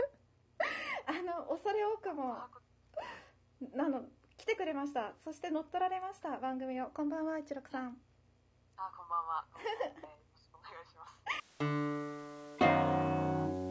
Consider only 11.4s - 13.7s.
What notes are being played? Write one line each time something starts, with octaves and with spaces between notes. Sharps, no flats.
D3
F#2 D#3 B3 F#4 C5 D#5 F5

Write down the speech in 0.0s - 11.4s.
あの恐れ多くもあの来てくれましたそして乗っ取られました番組をこんばんは一六さんあ、こんばんは。えー、よろしくお願いします。